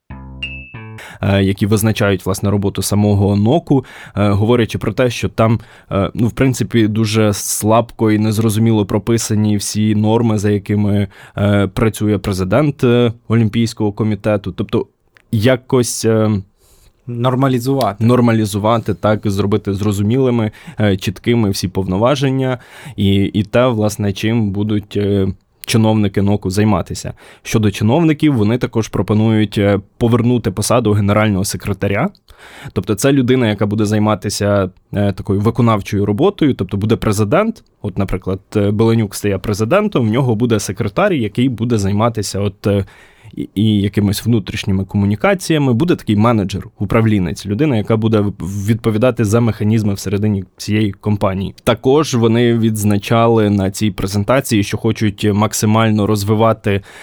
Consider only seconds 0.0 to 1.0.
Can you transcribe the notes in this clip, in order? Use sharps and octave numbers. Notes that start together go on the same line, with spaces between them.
C2
E7 F7
A2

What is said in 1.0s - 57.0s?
е, які визначають власне роботу самого ноку, е, говорячи про те, що там ну в принципі дуже слабко і незрозуміло прописані всі норми, за якими працює президент Олімпійського комітету, тобто якось. Нормалізувати, нормалізувати, так зробити зрозумілими, е, чіткими всі повноваження, і і те, власне, чим будуть е, чиновники ноку займатися. Щодо чиновників, вони також пропонують е, повернути посаду генерального секретаря. Тобто, це людина, яка буде займатися такою виконавчою роботою, тобто буде президент. От, наприклад, Беленюк стає президентом, в нього буде секретар, який буде займатися от і якимись внутрішніми комунікаціями, буде такий менеджер, управлінець, людина, яка буде відповідати за механізми всередині цієї компанії. Також вони відзначали на цій презентації, що хочуть максимально розвивати